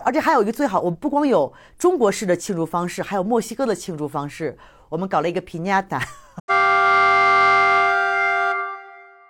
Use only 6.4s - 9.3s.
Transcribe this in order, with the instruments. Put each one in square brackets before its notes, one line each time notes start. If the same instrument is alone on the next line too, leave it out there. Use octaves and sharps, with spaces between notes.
[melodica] G4 F5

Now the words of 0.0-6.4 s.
而且还有一个最好，我们不光有中国式的庆祝方式，还有墨西哥的庆祝方式。我们搞了一个皮尼亚达。